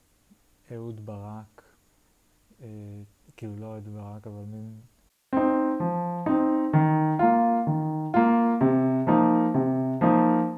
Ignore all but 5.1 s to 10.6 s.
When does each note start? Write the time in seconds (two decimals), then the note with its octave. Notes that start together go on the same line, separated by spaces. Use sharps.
5.33 C4 D#4
5.80 F3
6.26 C4 D#4
6.73 D#3
7.19 A#3 F4
7.67 D#3
8.14 A#3 F4
8.61 C3
9.07 F3 A#3 D#4
9.54 C3
10.01 F3 A#3 D#4